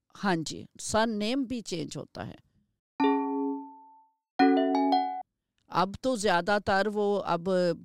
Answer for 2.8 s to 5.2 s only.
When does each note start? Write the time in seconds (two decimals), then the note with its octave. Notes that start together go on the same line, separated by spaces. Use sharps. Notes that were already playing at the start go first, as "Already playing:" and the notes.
3.00 C#4 G#4 A5
4.39 C#4 F#4 A4 F#5
4.57 E5
4.75 G#5
4.92 F#5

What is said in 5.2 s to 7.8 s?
اب تو زیادہ تر وہ اب